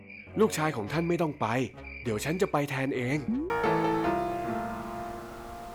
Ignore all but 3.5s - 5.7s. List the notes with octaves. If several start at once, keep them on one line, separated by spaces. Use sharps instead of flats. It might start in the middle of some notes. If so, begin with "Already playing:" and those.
Already playing: A1 A#4
A2 E3 A3 A4
A4
C2 F4
A#2 A3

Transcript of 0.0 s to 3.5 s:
ลูกชายของท่านไม่ต้องไปเดี๋ยวฉันจะไปแทนเอง